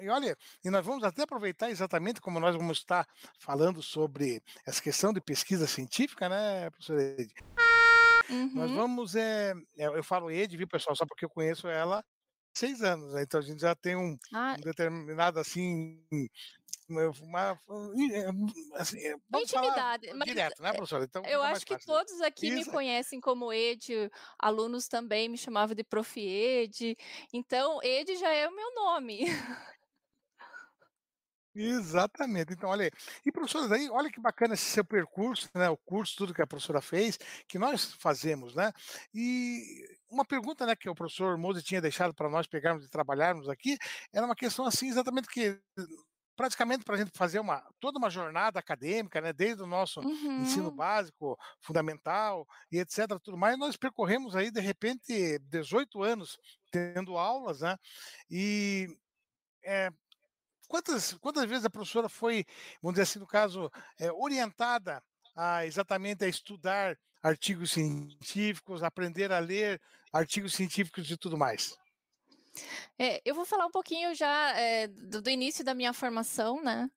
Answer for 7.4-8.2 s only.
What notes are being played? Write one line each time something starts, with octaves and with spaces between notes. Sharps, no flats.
A#4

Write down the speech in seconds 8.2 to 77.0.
Uhum. Nós vamos, é, eu falo Ed, viu, pessoal, só porque eu conheço ela seis anos, né? então a gente já tem um, ah. um determinado assim uma, assim, intimidade mas direto, né, professora? Então, eu acho que todos aqui Isso. me conhecem como Ed, alunos também me chamavam de Prof. Ed, então Ed já é o meu nome. Exatamente. Então, olha aí. E, professora, aí, olha que bacana esse seu percurso, né? O curso, tudo que a professora fez, que nós fazemos, né? E uma pergunta, né, que o professor Mose tinha deixado para nós pegarmos e trabalharmos aqui, era uma questão assim, exatamente que praticamente para a gente fazer uma toda uma jornada acadêmica, né, desde o nosso uhum. ensino básico, fundamental e etc, tudo mais, nós percorremos aí de repente 18 anos tendo aulas, né? E é, quantas, quantas vezes a professora foi, vamos dizer assim, no caso, é, orientada a exatamente a estudar artigos científicos, aprender a ler artigos científicos e tudo mais? É, eu vou falar um pouquinho já é, do, do, início da minha formação, né?